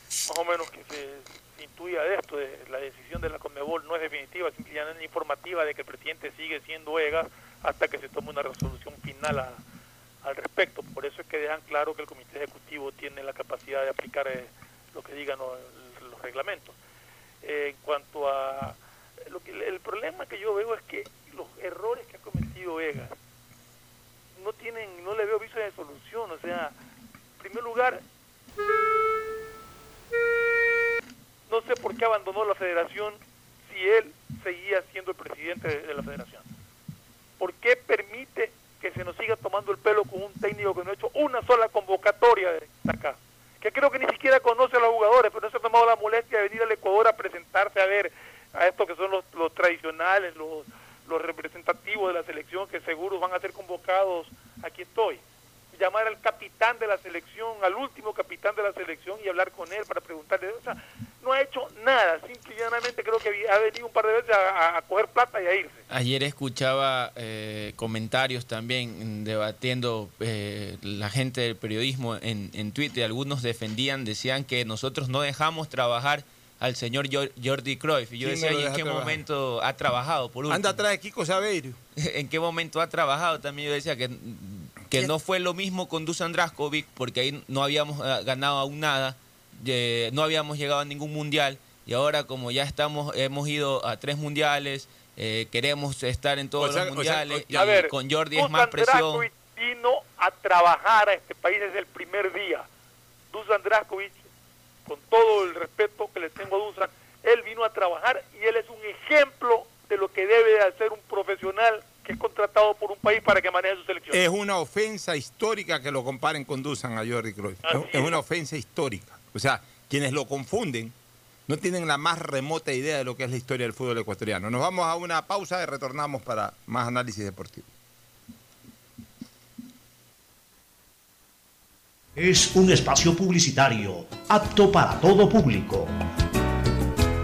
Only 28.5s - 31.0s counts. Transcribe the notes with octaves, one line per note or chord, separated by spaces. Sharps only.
G#4
A4
A#4